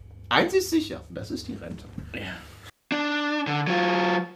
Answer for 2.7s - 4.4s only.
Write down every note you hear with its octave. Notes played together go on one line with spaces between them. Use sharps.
D4
D3
F#3 F4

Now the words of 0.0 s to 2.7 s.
Eins ist sicher, das ist die Rente. Ja.